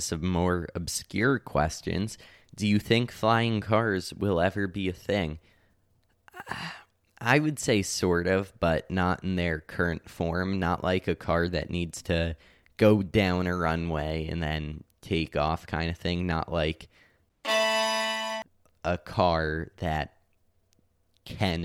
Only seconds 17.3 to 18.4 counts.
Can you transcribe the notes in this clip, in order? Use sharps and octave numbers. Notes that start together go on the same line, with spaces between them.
A3 B5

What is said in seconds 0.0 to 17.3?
some more obscure questions. Do you think flying cars will ever be a thing? I would say sort of, but not in their current form. Not like a car that needs to go down a runway and then take off kind of thing. Not like